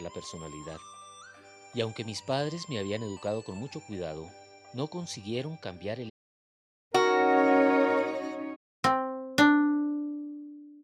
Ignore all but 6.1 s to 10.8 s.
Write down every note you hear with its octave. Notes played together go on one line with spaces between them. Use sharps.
C#4 D#4 F#4 A#4 C#5
C4
D4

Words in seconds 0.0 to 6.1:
la personalidad. Y aunque mis padres me habían educado con mucho cuidado, no consiguieron cambiar el